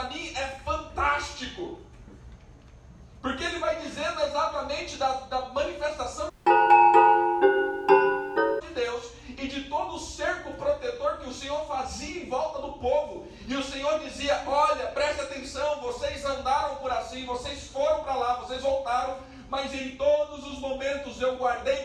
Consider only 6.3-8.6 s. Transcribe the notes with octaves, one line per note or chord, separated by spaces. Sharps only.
F4 A4 C5 G#5 A#5
G#5 A#5
F4 A4 C5 G#5 A#5
D4 G4 C5
D4 G4 C5 A5 B5
E4 A4 C#5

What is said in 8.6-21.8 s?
de Deus e de todo o cerco protetor que o Senhor fazia em volta do povo. E o Senhor dizia: Olha, preste atenção, vocês andaram por assim, vocês foram para lá, vocês voltaram, mas em todos os momentos eu guardei